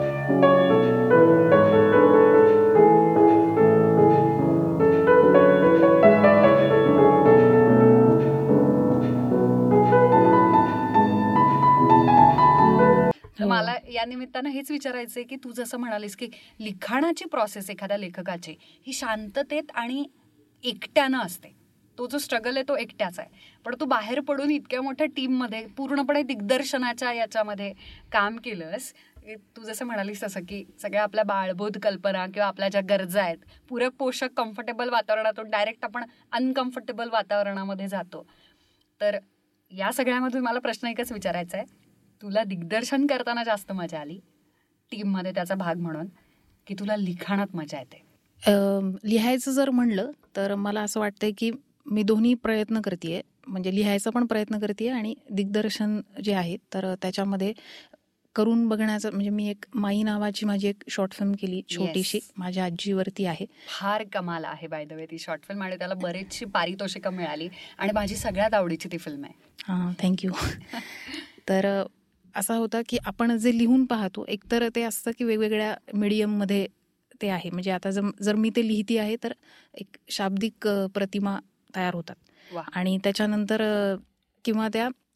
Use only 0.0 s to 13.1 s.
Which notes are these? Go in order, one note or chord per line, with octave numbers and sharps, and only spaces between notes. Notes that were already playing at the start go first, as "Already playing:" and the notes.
Already playing: C#2 D5
C#3 F#3 C#4
C#5
B1 A4
A2 E3 B4
G#2 C#5
A4
G#3 D4 B4
A4
G#2 A4
E3 A3 G#4
A1 G#4
A2 E3 A3 C#4 A4
F#1 G#4
F#2 E3
F#2 A4
B4
D3 F#3
C#5
A1 B4
C#5
G#2 G#3 E5
D5
F#1 C#5
A4
F#2 D3
G#4
B1 A4
A4
B2 A3 C#4
A4
F#1
F#2 D3 G#3 B3
B1
B2 F#3 B3
B1 G#4
B4
A2 F#3 C#4 A5
A5
B5
G#1 A5
G#2 G#3 B3 A5
F#1 B5
B5
E2 B2
A5
G#5
D2 A5
B5
C#3 F#3 A3 A5
B4